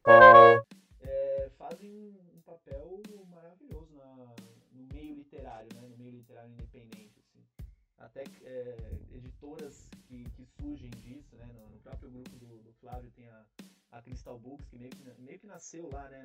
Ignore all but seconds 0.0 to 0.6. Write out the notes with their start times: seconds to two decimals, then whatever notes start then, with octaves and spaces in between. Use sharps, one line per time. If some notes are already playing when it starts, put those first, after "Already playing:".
0.07 A#2 C#5
0.20 C5
0.34 C#5